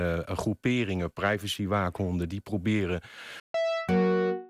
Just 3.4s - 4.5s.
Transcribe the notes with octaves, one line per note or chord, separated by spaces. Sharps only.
E5
F#3 A#3 F#4